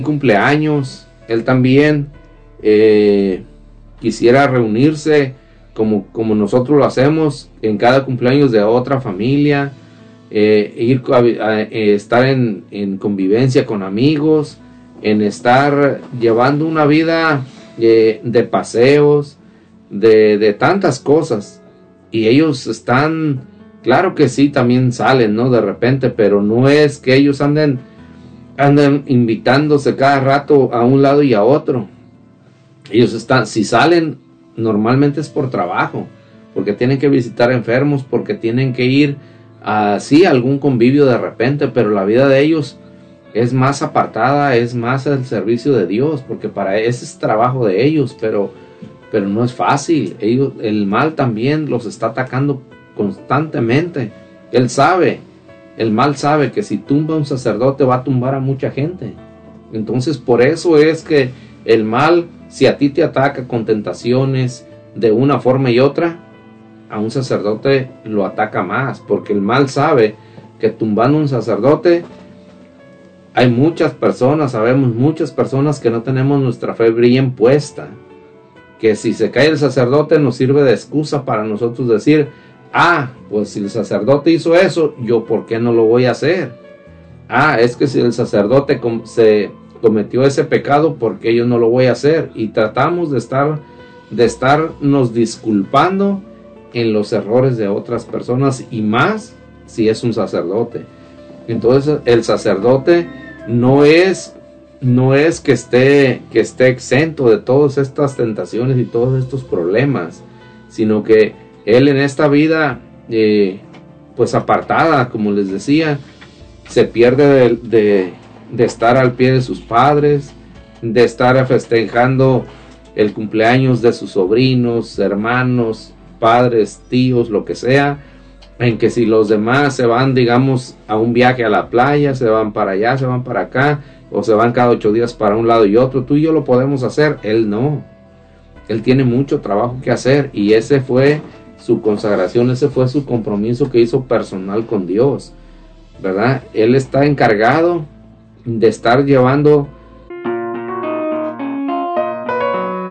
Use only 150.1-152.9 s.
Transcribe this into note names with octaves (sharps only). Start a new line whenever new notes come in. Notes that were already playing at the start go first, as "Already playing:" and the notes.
Already playing: F4
A#2 F4
A#2
F#4
D#4
A#2
C#4
F4
A#2 D#5
A#2 B4
C#5
F#3